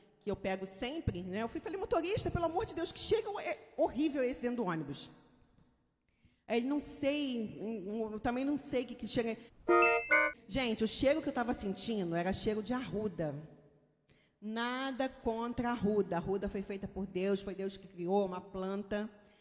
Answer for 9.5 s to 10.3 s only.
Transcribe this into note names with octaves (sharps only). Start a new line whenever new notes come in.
F4 A#4 D#5 F5 D#6
C7 E7
D#4 C5 D5 F#6 C7 C#7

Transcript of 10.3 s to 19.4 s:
Gente, o cheiro que eu estava sentindo era cheiro de arruda. Nada contra a arruda. A arruda foi feita por Deus, foi Deus que criou uma planta.